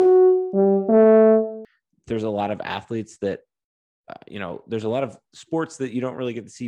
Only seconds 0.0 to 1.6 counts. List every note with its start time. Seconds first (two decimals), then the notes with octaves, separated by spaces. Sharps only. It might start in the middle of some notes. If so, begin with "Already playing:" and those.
Already playing: F#4
0.53 G3
0.89 A3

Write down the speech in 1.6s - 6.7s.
there's a lot of athletes that uh, you know, there's a lot of sports that you don't really get to see,